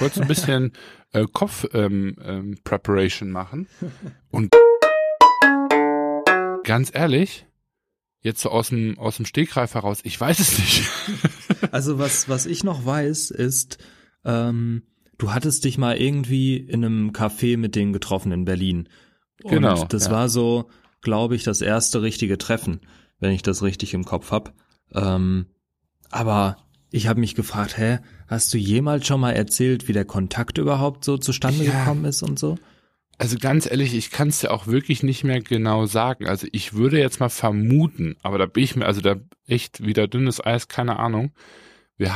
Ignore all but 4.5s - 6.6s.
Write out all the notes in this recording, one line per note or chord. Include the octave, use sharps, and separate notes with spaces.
A#4
D#5
B5
C#4
D3
F#3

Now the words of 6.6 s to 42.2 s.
ganz ehrlich, jetzt so aus dem, aus dem Stegreif heraus, ich weiß es nicht. also was, was ich noch weiß, ist, ähm, du hattest dich mal irgendwie in einem Café mit denen getroffen in Berlin. Und genau. Das ja. war so, glaube ich, das erste richtige Treffen, wenn ich das richtig im Kopf hab. Ähm, aber ich habe mich gefragt, hä, hast du jemals schon mal erzählt, wie der Kontakt überhaupt so zustande ja. gekommen ist und so? also ganz ehrlich, ich kann es ja auch wirklich nicht mehr genau sagen. Also ich würde jetzt mal vermuten, aber da bin ich mir, also da echt wieder dünnes Eis, keine Ahnung. Wir